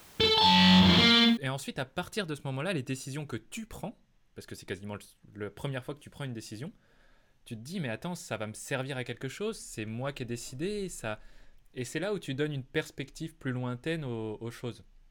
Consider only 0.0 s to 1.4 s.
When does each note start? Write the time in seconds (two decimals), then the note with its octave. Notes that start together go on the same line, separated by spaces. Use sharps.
0.21 A4
0.38 F#2 A5
0.82 G2 F3
0.97 A#3